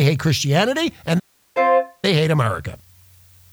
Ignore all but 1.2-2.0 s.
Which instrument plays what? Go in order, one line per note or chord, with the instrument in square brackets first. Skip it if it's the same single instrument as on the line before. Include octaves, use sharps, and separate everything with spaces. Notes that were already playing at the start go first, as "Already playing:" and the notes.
[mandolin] C4 F4 C5